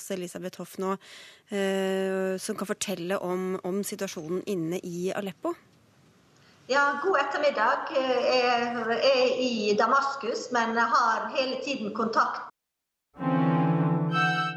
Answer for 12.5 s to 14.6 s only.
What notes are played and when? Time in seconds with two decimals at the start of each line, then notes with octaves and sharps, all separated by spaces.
13.18 D3 E3 F3 C4 C#4
14.12 F#5 E6 G6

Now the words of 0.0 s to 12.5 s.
oss Elisabeth Hoff nå. Eh, som kan fortelle om, om situasjonen inne i Aleppo? Ja, god ettermiddag. Jeg er i Damaskus, men har hele tiden kontakt